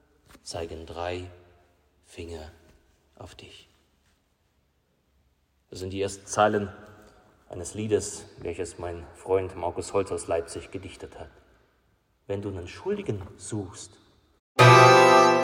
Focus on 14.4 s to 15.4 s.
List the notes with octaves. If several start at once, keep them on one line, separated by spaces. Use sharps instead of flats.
B2 F3 C4 G4 E5 D#6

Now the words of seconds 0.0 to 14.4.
zeigen drei Finger auf dich. Das sind die ersten Zeilen eines Liedes, welches mein Freund Markus Holz aus Leipzig gedichtet hat. Wenn du einen Schuldigen suchst,